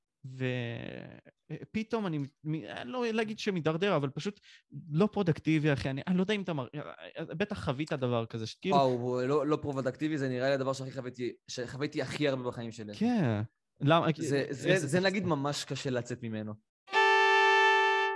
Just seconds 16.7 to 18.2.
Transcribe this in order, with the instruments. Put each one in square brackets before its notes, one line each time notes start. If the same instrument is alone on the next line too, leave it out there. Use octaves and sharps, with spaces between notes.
[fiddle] G4 A4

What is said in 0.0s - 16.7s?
ופתאום אני, אני לא להגיד שמידרדר, אבל פשוט לא פרודקטיבי, אחי. אני, אני לא יודע אם אתה מר... בטח חווית דבר כזה, שכאילו... וואו, לא, לא פרודקטיבי, זה נראה לי הדבר שהכי חוויתי, שחוויתי הכי הרבה בחיים שלי. כן. למה? זה, זה, זה, זה נגיד ממש קשה לצאת ממנו.